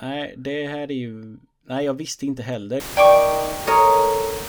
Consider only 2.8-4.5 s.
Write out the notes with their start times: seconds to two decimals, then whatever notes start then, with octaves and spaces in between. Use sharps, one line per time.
2.97 D#3 D5 G5 C#6 D6
3.67 A4 A#4 C#5 D#5